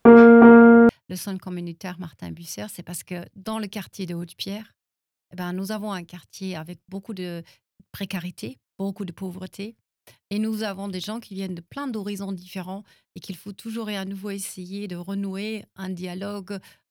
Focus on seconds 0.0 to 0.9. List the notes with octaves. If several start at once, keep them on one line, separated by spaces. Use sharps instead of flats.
A#3
A#3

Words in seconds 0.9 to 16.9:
le centre communautaire Martin Busser, c'est parce que dans le quartier de Haute-Pierre, eh ben, nous avons un quartier avec beaucoup de précarité, beaucoup de pauvreté. Et nous avons des gens qui viennent de plein d'horizons différents et qu'il faut toujours et à nouveau essayer de renouer un dialogue